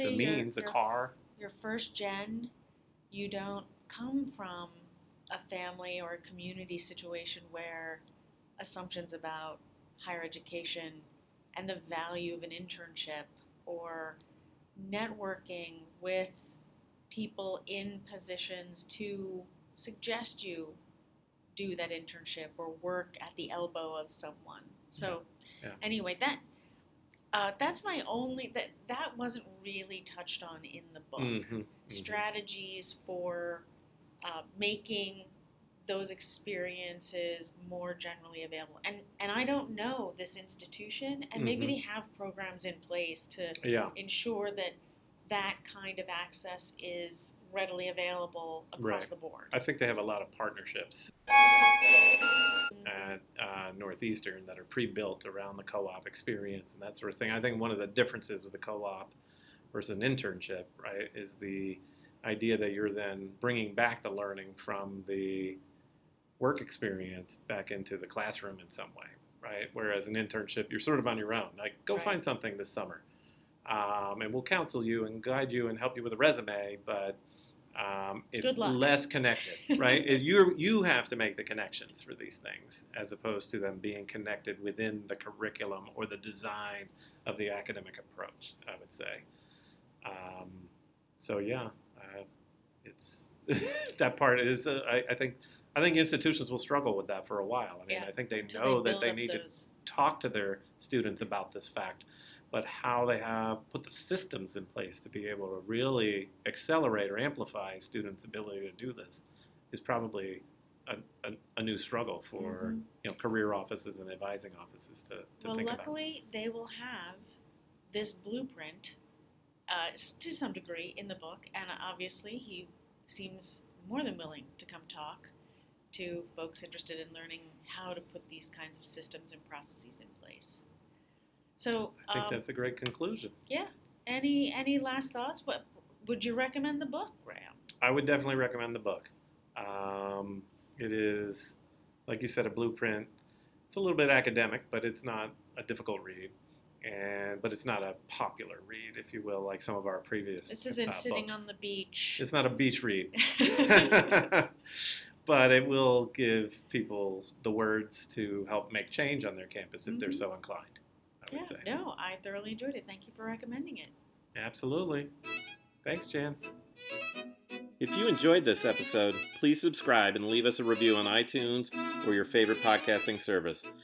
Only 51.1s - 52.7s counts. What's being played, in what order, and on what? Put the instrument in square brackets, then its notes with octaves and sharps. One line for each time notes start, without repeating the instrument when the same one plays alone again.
[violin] G#5 C#6
E7
F6